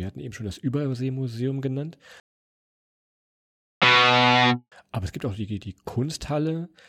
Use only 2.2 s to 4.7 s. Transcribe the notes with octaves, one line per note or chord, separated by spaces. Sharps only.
B2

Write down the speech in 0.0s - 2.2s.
Wir hatten eben schon das Überseemuseum genannt,